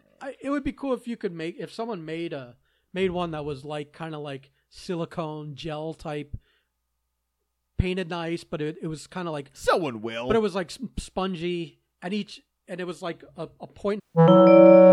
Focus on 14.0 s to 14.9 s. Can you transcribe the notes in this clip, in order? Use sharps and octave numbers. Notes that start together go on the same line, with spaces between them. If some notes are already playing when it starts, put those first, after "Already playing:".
E3
F#3 E4
D5
D5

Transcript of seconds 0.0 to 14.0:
I, it would be cool if you could make if someone made a made one that was like kind of like silicone gel type, painted nice, but it, it was kind of like Someone will. but it was like spongy and each and it was like a, a point in